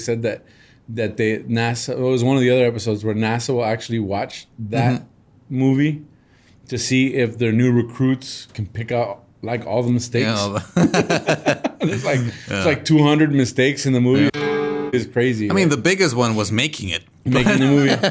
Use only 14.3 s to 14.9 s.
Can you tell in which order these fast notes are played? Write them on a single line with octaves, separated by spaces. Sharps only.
D3 B2 G#3 G3